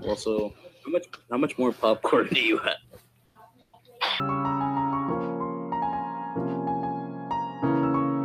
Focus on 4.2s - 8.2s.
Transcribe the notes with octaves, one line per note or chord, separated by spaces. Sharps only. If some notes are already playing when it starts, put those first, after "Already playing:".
Already playing: C#3 G3 C#4 E6
C#6
A#5
G#5
A#5
C#6
F3 A#3 C#4 C#6
C6
A#5
G#5
G#5
C3 F3 A#3 C#4
G#5
G#5
A#5
C#3 E3 A#3 C#4
E6
C#6